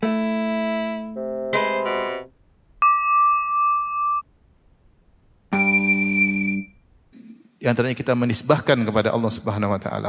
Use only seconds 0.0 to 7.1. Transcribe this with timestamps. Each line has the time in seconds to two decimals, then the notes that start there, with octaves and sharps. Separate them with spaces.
0.03 A3 E4
1.16 C3
1.53 G#3 B4 C5
1.85 B2
2.82 D6
5.53 G2 D7